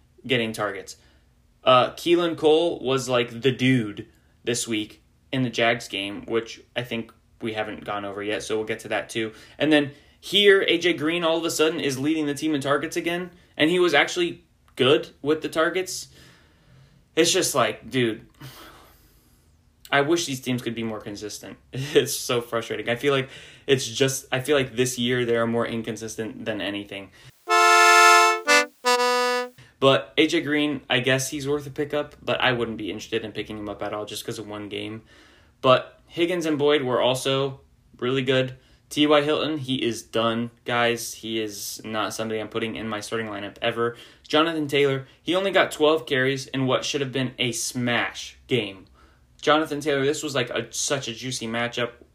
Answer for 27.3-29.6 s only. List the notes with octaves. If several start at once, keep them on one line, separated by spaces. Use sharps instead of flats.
F4 A4
B3 D4
B3
B3